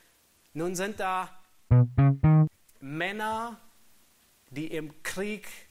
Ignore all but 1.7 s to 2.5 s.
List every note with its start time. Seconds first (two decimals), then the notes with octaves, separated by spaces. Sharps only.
1.71 B2
1.98 C#3
2.24 D#3